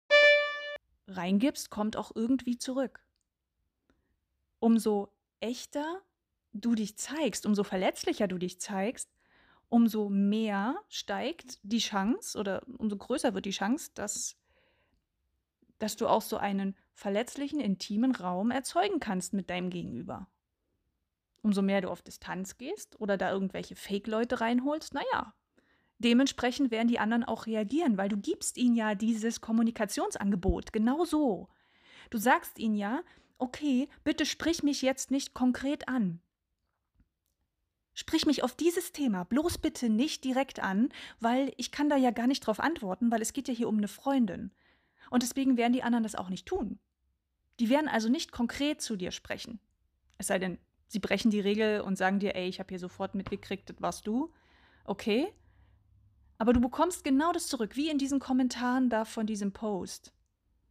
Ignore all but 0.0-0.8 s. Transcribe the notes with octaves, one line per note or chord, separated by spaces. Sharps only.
D5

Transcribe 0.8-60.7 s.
reingibst, kommt auch irgendwie zurück. Umso echter du dich zeigst, umso verletzlicher du dich zeigst, umso mehr steigt die Chance oder umso größer wird die Chance, dass, dass du auch so einen verletzlichen, intimen Raum erzeugen kannst mit deinem Gegenüber. Umso mehr du auf Distanz gehst oder da irgendwelche Fake-Leute reinholst, naja, dementsprechend werden die anderen auch reagieren, weil du gibst ihnen ja dieses Kommunikationsangebot, genau so. Du sagst ihnen ja, okay, bitte sprich mich jetzt nicht konkret an. Sprich mich auf dieses Thema bloß bitte nicht direkt an, weil ich kann da ja gar nicht drauf antworten, weil es geht ja hier um eine Freundin. Und deswegen werden die anderen das auch nicht tun. Die werden also nicht konkret zu dir sprechen. Es sei denn, sie brechen die Regel und sagen dir, ey, ich habe hier sofort mitgekriegt, das warst du. Okay. Aber du bekommst genau das zurück, wie in diesen Kommentaren da von diesem Post.